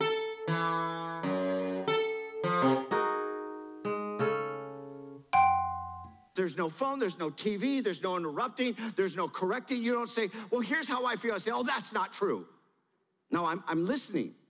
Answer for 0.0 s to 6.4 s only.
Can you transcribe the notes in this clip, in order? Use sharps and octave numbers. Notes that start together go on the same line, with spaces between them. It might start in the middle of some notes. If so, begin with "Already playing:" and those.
A4
E3
F#2
A4
F3
C3
D#4 F#4 G#4 A#4
G#3
C#3 C#4 A4
F2 F#5 G5 C6